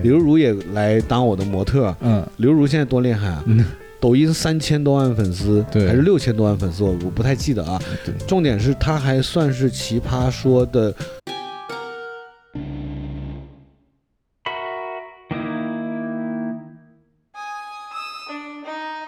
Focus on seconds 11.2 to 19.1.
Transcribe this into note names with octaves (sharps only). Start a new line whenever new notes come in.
G4 G#5
A#4 F#5 A#5
C2 C#3 D4
F#4 A#4 E5 B5
D#3 A#3 D#4 E4
G#5 D#6
D#6 E6
D4
D#4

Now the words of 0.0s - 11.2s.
李，如如也来当我的模特。嗯。李如如现在多厉害啊！嗯。抖音三千多万粉丝，对。还是六千多万粉丝，我我不太记得啊。对。重点是她还算是奇葩说的